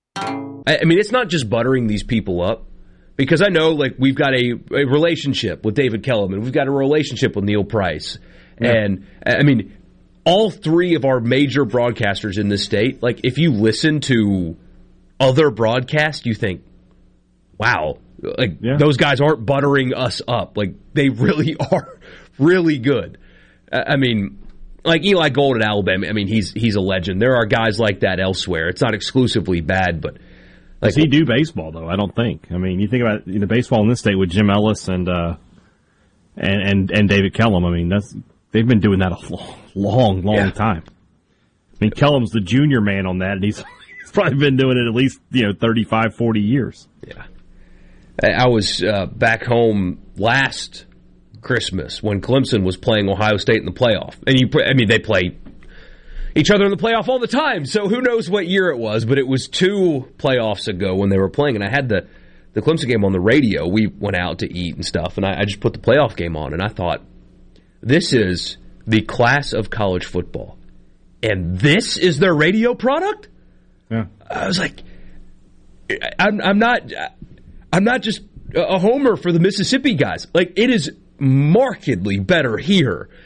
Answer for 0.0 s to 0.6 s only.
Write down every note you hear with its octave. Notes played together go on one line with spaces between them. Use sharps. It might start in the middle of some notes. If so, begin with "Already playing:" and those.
G3
A2
C#3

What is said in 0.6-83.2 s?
I, I mean, it's not just buttering these people up because I know, like, we've got a, a relationship with David Kellum, we've got a relationship with Neil Price, and I mean, all three of our major broadcasters in this state. Like, if you listen to other broadcasts, you think, wow, like Yeah. those guys aren't buttering us up. Like they really are really good. I mean, like Eli Gold at Alabama. I mean, he's he's a legend. There are guys like that elsewhere. It's not exclusively bad, but Does he do baseball though? I don't think. I mean, you think about the baseball in this state with Jim Ellis and uh, and and and David Kellum. I mean, that's they've been doing that a long, long, long Yeah. time. I mean, Kellum's the junior man on that, and he's he's probably been doing it at least you know 35, 40 years. yeah. I was uh, back home last Christmas when Clemson was playing Ohio State in the playoff, and you. I mean, they play each other in the playoff all the time. So who knows what year it was, but it was two playoffs ago when they were playing, and I had the the Clemson game on the radio. We went out to eat and stuff, and I, I just put the playoff game on, and I thought, this is the class of college football, and this is their radio product. Yeah. I was like, I'm, I'm not, I'm not just a homer for the Mississippi guys. Like it is markedly better here